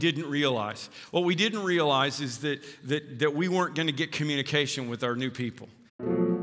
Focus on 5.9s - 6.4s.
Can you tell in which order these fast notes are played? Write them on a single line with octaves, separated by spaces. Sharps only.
B2 A3 F3 F#3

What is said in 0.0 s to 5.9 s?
didn't realize. What we didn't realize is that, that, that we weren't going to get communication with our new people.